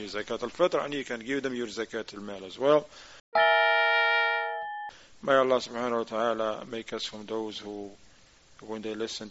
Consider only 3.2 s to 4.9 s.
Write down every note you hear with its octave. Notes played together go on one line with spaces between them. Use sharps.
A#4 E5 G#5 A6 G7